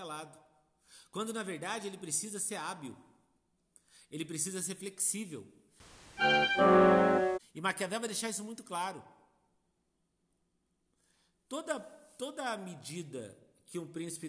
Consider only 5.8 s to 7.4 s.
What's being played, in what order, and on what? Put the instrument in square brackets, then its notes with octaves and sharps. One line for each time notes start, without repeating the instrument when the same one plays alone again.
[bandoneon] D2 F6 [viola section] G5
[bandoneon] G#2 C4 [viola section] F#3 [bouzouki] D5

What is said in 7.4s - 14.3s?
E Maquiavel vai deixar isso muito claro. Toda toda medida que um príncipe